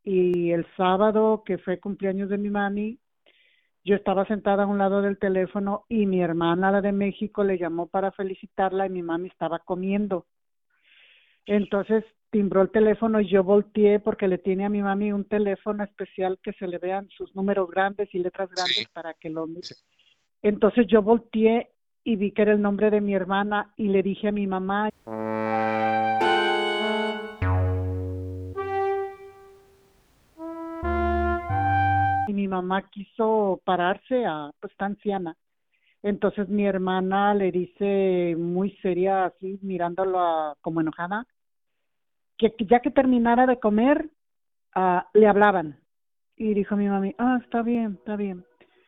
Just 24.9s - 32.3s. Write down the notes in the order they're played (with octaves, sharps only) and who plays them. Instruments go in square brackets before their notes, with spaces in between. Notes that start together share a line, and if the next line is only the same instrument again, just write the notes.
[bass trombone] A2
[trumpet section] G5
[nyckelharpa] G#3 F#5 [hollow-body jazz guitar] F4 A4
[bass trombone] A3
[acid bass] F#2
[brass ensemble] G4
[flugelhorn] E4
[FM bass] D2 [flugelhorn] F4
[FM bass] G2 [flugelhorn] G5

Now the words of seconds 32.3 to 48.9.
y mi mamá quiso pararse a pues está anciana. Entonces mi hermana le dice muy seria así mirándolo como enojada que ya que terminara de comer uh, le hablaban. Y dijo mi mami ah está bien está bien